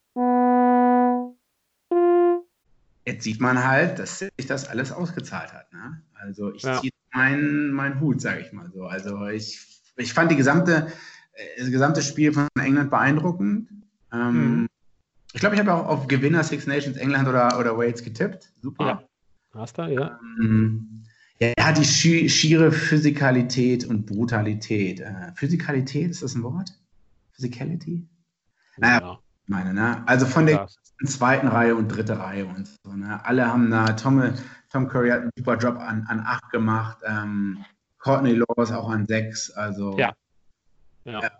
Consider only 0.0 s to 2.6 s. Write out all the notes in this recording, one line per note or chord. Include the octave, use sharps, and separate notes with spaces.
B3
F4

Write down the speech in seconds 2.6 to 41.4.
jetzt sieht man halt, dass sich das alles ausgezahlt hat. Ne? Also ich ja. ziehe meinen mein Hut, sage ich mal so. Also ich, ich fand die gesamte das gesamte Spiel von England beeindruckend. Ähm, mhm. Ich glaube, ich habe auch auf Gewinner Six Nations England oder, oder Wales getippt. Super. Ja. Hast du, ja. Ähm, ja, die schiere Physikalität und Brutalität. Äh, Physikalität, ist das ein Wort? Physicality? Naja, ja. meine, ne? Also von der zweiten Reihe und dritte Reihe und so, ne? Alle haben da, Tom, Tom Curry hat einen super Job an, an acht gemacht, ähm, Courtney Laws auch an sechs, also ja. Ja.